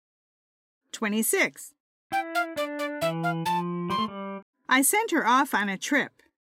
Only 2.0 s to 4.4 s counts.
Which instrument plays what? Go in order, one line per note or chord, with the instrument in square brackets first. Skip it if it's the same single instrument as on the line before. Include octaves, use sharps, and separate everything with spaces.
[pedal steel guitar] E4 [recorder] G5
[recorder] F5
[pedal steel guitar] D4 [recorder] D5
[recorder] D5
[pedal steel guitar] E3 [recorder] E5
[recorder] F5
[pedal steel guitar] F3 [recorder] A5
[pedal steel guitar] G3 [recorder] C6
[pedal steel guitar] A3
G3